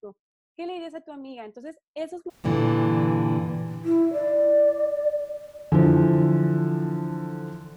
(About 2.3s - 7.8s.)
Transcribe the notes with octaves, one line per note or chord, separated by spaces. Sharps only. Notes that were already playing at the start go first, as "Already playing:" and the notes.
G2 A#2 D3 E3
E4
D5
D3 E3 F3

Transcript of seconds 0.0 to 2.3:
tú. ¿Qué le dirías a tu amiga? Entonces, esos,